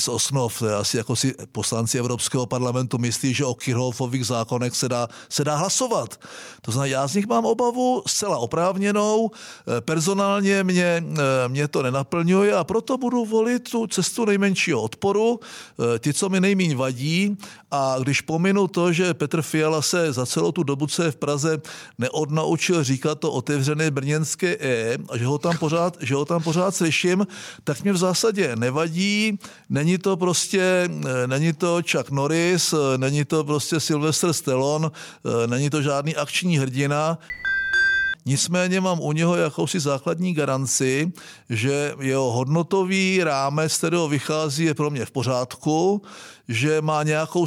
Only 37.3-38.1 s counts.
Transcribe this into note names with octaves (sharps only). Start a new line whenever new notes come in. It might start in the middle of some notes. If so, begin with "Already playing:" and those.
Already playing: B6
G6
G6